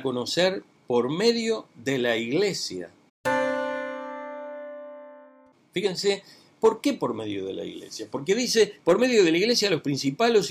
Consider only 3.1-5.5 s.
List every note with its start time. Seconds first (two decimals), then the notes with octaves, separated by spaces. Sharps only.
3.25 C4 D4 A5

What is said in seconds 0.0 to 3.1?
conocer por medio de la iglesia.